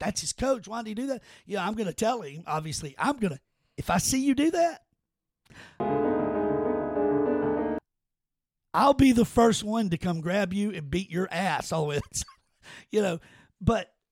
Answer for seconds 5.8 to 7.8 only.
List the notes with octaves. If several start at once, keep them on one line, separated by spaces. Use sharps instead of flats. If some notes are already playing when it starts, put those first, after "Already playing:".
Already playing: D2 G#3 B3 F4 F#4 G#4
D3
B3 D#4
D2
G#3 D#4
D3
B3 D#4
D2
G#3 D4
D3
B3 D4
D2
A#3 D#4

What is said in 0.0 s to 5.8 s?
that's his coach, why did he do that? Yeah, I'm going to tell him. Obviously, I'm going to if I see you do that,